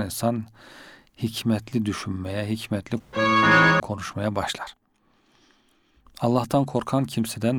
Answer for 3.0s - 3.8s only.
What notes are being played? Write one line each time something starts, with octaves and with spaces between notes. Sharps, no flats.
A2 C#5
E3 G#3 C4 D#4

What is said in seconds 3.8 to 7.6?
konuşmaya başlar. Allah'tan korkan kimseden